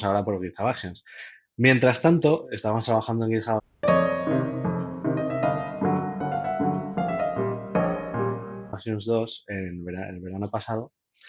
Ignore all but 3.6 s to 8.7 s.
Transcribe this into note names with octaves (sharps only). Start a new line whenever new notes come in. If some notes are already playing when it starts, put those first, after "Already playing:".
D5
F2 C#5 D#5
C3 D#3
F2
C3 D#3
D#5
E5
G1 D#5 F5
G2 D3 F#3
G1 F#5
F5
E5 F#5
G2 D3 F#3
A#1 F5
E5
D#5 F5
A#2 G3
A#1 C#5 D#5
A#2
G3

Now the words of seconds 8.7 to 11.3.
Actions 2 en el verano pasado.